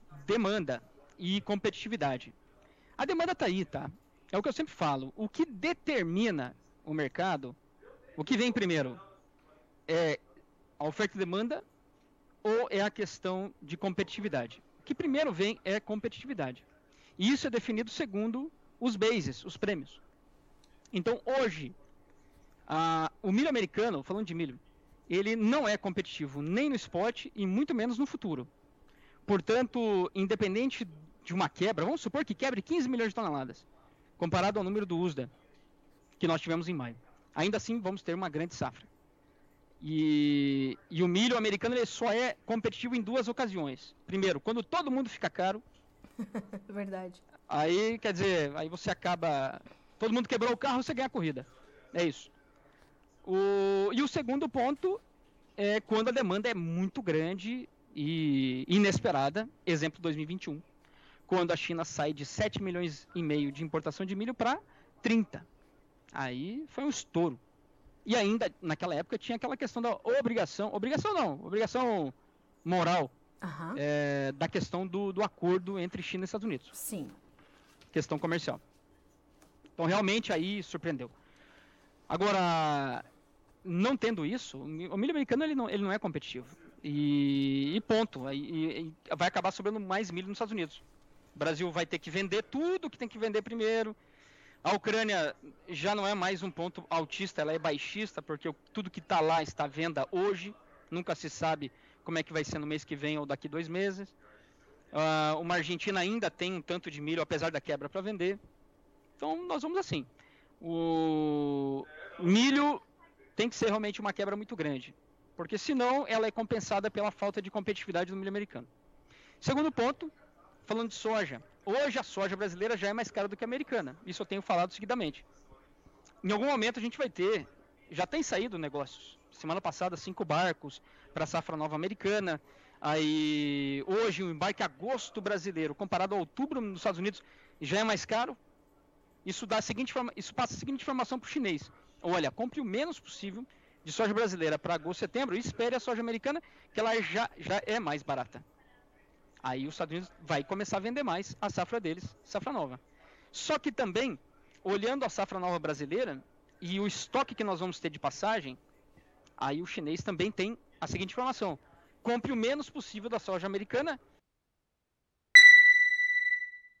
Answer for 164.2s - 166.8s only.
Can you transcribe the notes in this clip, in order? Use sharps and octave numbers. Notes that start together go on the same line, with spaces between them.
B6